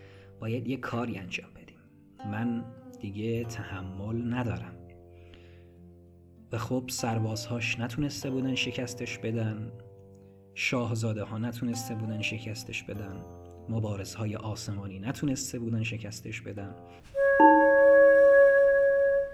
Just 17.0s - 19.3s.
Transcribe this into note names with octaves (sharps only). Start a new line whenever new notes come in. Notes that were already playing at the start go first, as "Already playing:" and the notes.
C#5
D#4